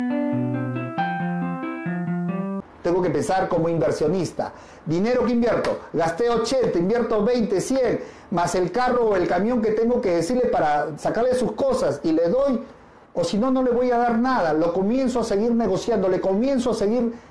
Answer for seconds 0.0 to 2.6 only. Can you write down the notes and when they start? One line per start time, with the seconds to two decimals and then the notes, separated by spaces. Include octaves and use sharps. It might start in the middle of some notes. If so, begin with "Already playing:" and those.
Already playing: B3
0.10 D4
0.33 B2
0.54 C4
0.76 E4
0.98 F3 G5
1.20 F3
1.42 C4
1.63 E4
1.86 F3
2.07 F3
2.29 G3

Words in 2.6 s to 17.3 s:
tengo que pensar como inversionista. Dinero que invierto, gasté 80, invierto 20, 100, más el carro o el camión que tengo que decirle para sacarle sus cosas y le doy, o si no, no le voy a dar nada. Lo comienzo a seguir negociando, le comienzo a seguir